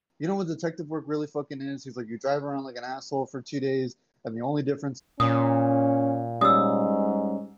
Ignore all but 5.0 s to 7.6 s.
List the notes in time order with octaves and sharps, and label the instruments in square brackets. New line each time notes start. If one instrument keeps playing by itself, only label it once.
[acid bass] A#2 [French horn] C#4 [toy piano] D#6
[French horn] G#2 [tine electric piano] G3 C#4 [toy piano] D#6 E6